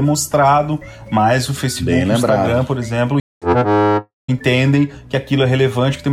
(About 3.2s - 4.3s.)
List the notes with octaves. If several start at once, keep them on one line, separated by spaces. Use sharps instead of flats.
F2
B2
G#2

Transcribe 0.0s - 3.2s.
mostrado, mais o Facebook, o Instagram, por exemplo,